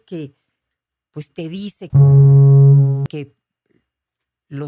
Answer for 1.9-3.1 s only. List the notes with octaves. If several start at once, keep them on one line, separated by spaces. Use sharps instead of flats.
C#3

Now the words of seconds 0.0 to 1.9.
que pues te dice